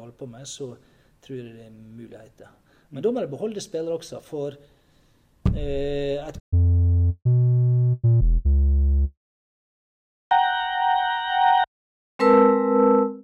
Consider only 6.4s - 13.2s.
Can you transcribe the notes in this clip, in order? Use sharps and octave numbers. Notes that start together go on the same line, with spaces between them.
F2
B2
A#2
E1
C#2
F#5 G5 A#5
G#3 C4 A#4 B4 A5 E6